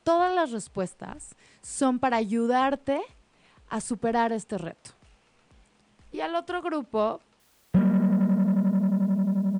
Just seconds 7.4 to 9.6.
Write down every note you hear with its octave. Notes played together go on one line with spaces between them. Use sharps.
F#3 G3 A#3